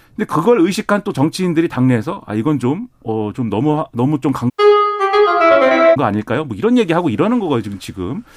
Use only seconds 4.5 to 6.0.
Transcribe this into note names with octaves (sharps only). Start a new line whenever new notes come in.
G#4
G4
G#4
F4
E4
C#4
C4
E4